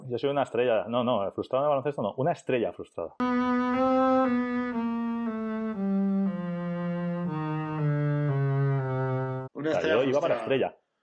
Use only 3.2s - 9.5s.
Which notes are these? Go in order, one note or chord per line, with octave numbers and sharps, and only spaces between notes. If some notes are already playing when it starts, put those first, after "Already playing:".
Already playing: B3
C4
B3
A#3
A3
G3
F3
D#3
D3
C#3
C3